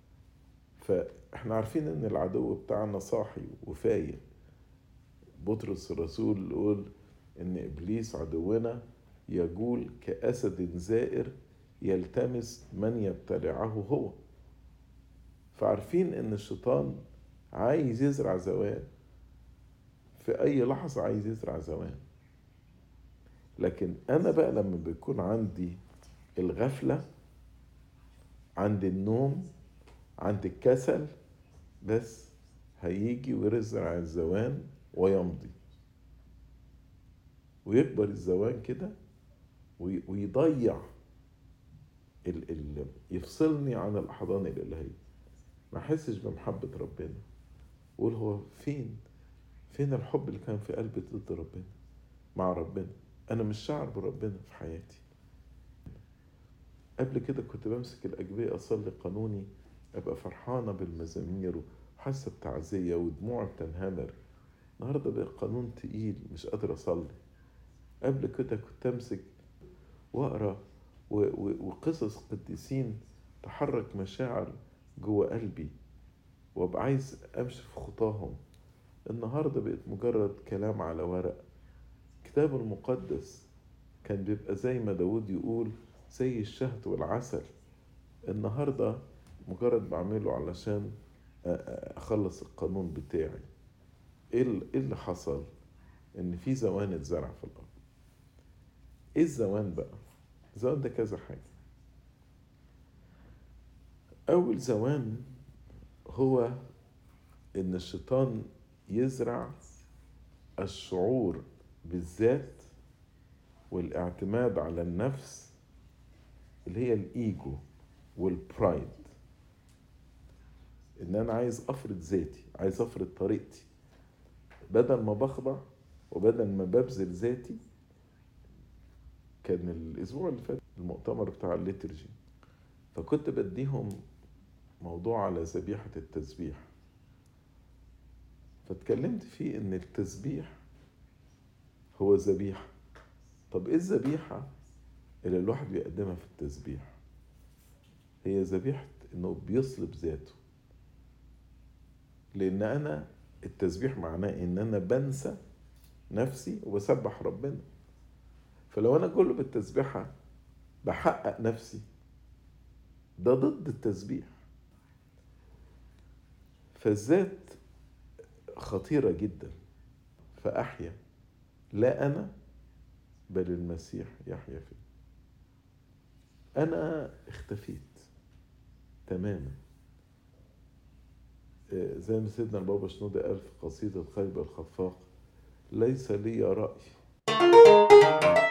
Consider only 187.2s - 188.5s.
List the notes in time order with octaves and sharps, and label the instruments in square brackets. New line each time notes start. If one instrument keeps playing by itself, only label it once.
[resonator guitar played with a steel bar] A3
F4
A#4
G#3
G#4
D#3
F2
E5